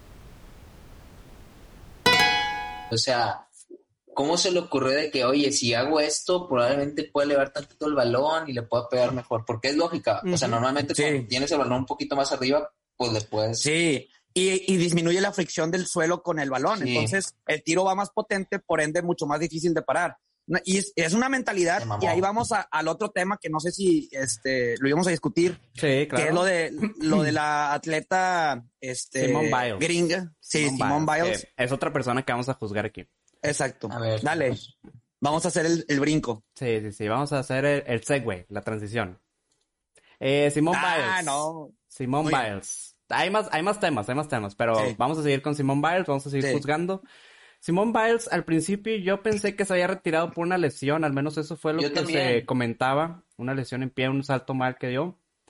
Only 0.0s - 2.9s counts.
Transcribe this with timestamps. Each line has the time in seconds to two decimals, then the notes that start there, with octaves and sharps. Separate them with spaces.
2.06 B4
2.13 F#5
2.19 G#5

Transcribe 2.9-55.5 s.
O sea, ¿cómo se le ocurrió de que, oye, si hago esto, probablemente pueda elevar tantito el balón y le pueda pegar mejor? Porque es lógica. O sea, normalmente Sí. cuando tienes el balón un poquito más arriba, pues le puedes. Sí. Y, y disminuye la fricción del suelo con el balón. Sí. Entonces, el tiro va más potente, por ende, mucho más difícil de parar. Y es, es una mentalidad. Y ahí vamos a- al otro tema que no sé si este lo íbamos a discutir, Sí, claro. que es lo de lo de la atleta este Simone Biles. gringa. Sí, Simone Biles. es otra persona que vamos a juzgar aquí. Exacto. A ver, Dale. Vamos a hacer el, el brinco. Sí, sí, sí. Vamos a hacer el, el segue, la transición. Eh, Simón Ah, Biles. no. Simón bien. Biles. Hay más, hay más temas, hay más temas, pero Sí. vamos a seguir con Simón Biles, vamos a seguir Sí. juzgando. Simón Biles, al principio yo pensé que se había retirado por una lesión, al menos eso fue lo Yo que también. se comentaba, una lesión en pie, un salto mal que dio.